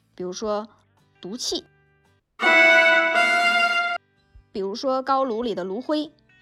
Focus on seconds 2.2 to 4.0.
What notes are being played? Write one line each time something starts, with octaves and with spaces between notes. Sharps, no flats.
E4 F#5
F5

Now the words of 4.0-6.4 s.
比如说高炉里的炉灰，